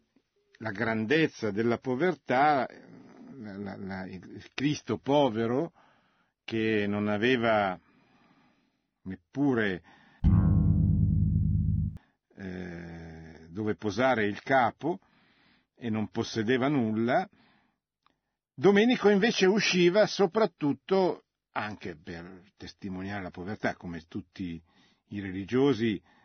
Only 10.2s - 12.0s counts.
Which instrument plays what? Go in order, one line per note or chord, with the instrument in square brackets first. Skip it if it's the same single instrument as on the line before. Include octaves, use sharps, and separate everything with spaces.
[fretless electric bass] G#1 E2 G2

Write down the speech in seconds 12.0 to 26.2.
eh, dove posare il capo e non possedeva nulla, Domenico invece usciva soprattutto anche per testimoniare la povertà, come tutti i religiosi,